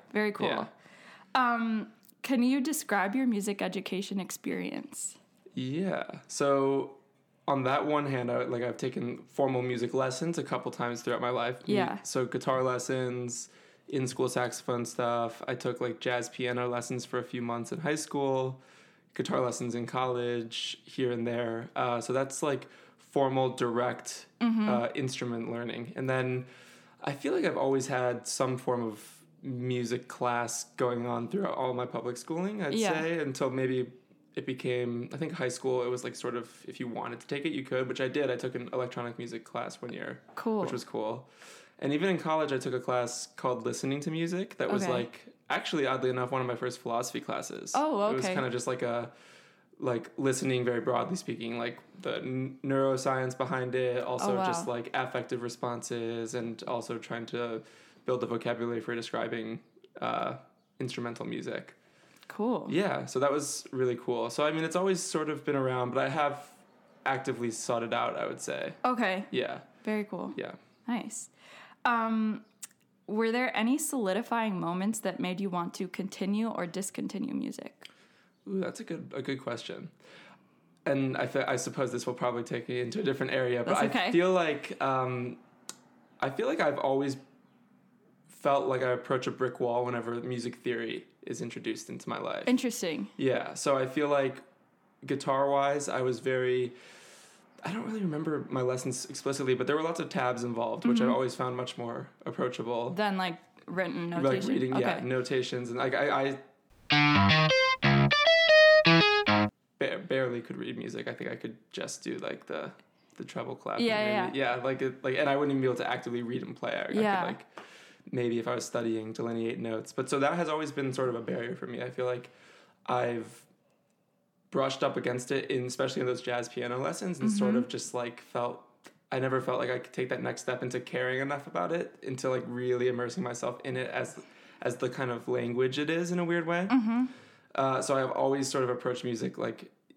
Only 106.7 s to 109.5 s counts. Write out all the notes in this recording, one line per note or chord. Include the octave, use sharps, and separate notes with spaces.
D3
G2
D#3
C5
C#2
D5
E5
D#5
E3
G#4
G#2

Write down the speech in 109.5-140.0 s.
ba- barely could read music. I think I could just do like the the treble and Yeah, maybe, yeah, like it, like, and I wouldn't even be able to actively read and play. I, Yeah. I could like maybe if I was studying delineate notes, but so that has always been sort of a barrier for me. I feel like I've brushed up against it in especially in those jazz piano lessons and sort Mm-hmm. of just like felt I never felt like I could take that next step into caring enough about it into like really immersing myself in it as as the kind of language it is in a weird way. Mm-hmm. Uh, so I've always sort of approached music like